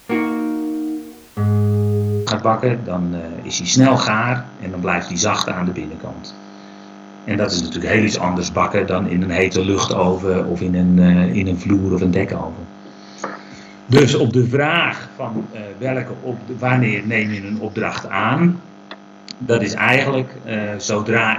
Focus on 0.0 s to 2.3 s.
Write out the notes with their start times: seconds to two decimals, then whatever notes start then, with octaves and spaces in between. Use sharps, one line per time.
0.09 A#3 D#4 F#4
1.37 G#2 G#4